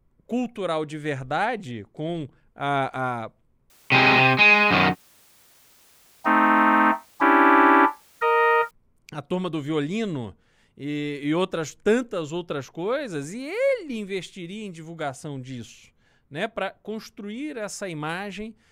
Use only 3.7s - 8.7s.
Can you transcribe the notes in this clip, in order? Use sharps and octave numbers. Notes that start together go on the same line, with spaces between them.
C3 G#3
C3
G#3
F#2 D#3
A3 C4 D#4
C#4 D4 E4 G4
A#4 D#5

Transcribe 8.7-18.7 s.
a turma do violino e, e outras tantas outras coisas, e ele investiria em divulgação disso, né, para construir essa imagem